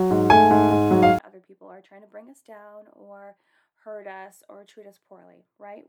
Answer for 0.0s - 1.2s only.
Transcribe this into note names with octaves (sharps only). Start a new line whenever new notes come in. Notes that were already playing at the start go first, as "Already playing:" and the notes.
Already playing: F#3
G#2
A3 G#5
G#2
G#2
F#3
F5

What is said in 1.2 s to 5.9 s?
other people are trying to bring us down or hurt us or treat us poorly, right?